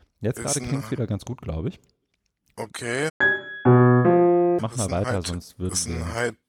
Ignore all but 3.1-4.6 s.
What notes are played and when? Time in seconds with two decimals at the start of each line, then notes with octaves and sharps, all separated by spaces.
3.20 G#6
3.65 B2
4.05 F3